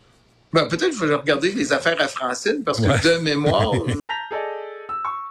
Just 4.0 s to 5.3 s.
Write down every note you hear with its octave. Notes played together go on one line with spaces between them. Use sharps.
A5 A#5 G6 A#6 B6 F7
G#4 A4 D5 D#5
E6
C#6